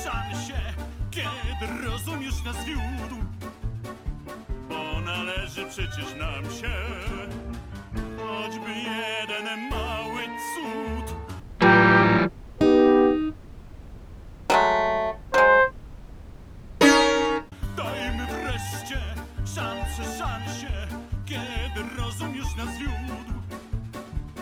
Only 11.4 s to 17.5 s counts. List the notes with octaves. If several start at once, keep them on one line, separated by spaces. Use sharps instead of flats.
A2 E3 F#3 G3 F4 G4 A#5
B3 D#4 G4
F#3 G#3 A3
F#3 G#3 C5
C#4 D#4 A#4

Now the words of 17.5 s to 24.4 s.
Dajmy wreszcie szansę szansie, kiedy rozumiesz nas wiódł.